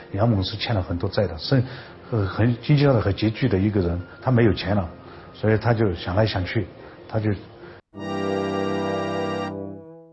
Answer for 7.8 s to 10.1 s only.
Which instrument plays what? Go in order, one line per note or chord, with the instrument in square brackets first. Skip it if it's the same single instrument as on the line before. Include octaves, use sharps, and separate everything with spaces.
[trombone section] G2 [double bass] E3 [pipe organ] A#3 G4 A#5